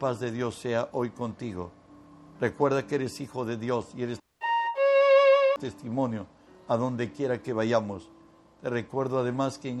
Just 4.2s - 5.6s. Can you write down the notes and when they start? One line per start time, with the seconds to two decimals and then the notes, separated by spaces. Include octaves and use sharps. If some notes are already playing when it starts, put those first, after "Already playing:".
4.42 A#5
4.77 C#5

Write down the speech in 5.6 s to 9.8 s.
testimonio a donde quiera que vayamos. Te recuerdo además que en